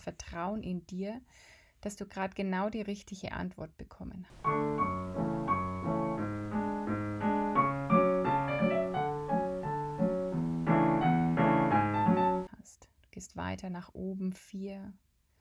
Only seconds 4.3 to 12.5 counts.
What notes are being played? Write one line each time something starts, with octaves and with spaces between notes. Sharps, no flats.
D3 A3 D4 C#6
F#2 C#6
C#3 E3 A3 C#4
F#2 C#6
C#3 E3 A3 C#4
G#2
G#3 D4
G#2
G#3 D4
C#3 C#6
F#3 C#4 D6
C#3 A5
D5
F#3 C#4 D5
E5
D3 F#5
F#3 C#4 G#5
D3 A5
F#3 C#4
E2
C#3 E3 A3 D4
E2 F#5
C#3 E3 A3 D4
G#2 G#5
A5
F#3 C#4
A5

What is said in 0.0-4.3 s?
Vertrauen in dir, dass du gerade genau die richtige Antwort bekommen